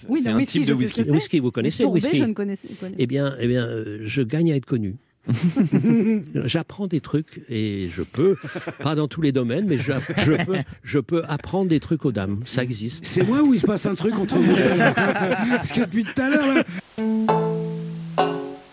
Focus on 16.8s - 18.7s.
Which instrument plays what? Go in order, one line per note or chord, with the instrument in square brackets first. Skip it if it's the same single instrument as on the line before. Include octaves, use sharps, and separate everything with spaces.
[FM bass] A3
[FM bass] E3 [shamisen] A3 A4
[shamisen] C#3 F#3